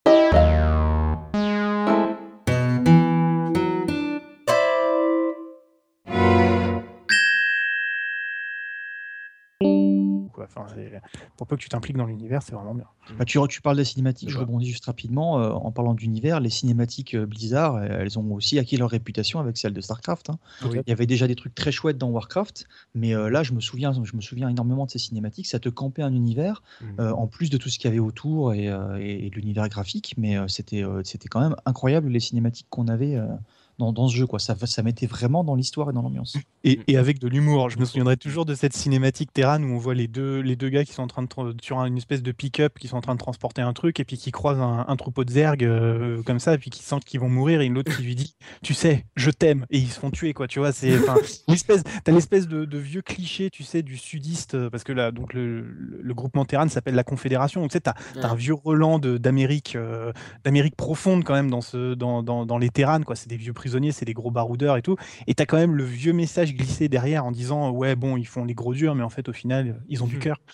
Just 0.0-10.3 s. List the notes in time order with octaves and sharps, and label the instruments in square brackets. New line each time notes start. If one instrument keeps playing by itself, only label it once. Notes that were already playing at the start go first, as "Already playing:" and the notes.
[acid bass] E4 [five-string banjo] G4 D#5
[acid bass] D#2 [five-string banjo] F#3 D#5 F5
[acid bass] G#3
[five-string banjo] A3 C4 E4
[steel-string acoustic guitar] B2
E3
F#3
D4
[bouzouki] E4 C5 D5
[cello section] F#2 A#2 F#3 F4 B4
[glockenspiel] G6 G#6 A#6 E7 G7
[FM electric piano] G3 D4